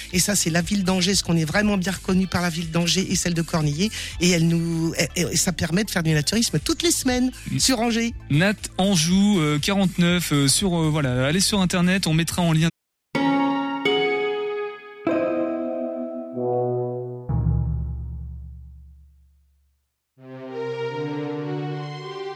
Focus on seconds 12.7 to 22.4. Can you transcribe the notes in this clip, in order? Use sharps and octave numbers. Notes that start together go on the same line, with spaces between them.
C#4 A#5
G#4 F#5
B3 E4 C5 D#5
B2
C#2 A#2 D#3 E3
C3
A#4
D3
F#4
C6
G4